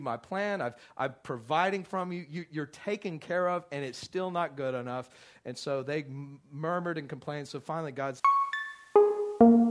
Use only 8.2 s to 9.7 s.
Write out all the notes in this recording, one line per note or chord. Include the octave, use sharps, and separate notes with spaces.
C#6
A6
G#4
A#3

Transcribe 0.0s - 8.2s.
my plan. I've, I'm providing from you. you. You're taken care of, and it's still not good enough. And so they murmured and complained. So finally, God's